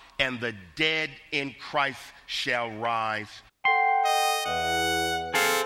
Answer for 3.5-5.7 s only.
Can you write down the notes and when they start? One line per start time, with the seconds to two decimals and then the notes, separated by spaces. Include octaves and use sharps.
3.65 A4 F#5 G5 C6
4.05 D#5
4.45 E2 F#5
5.34 C4 G#4 A4 F5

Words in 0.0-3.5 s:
and the dead in Christ shall rise